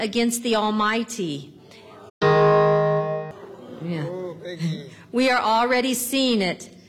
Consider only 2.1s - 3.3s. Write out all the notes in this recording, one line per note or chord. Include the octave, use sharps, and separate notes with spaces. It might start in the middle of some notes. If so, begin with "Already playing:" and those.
D#3 G#3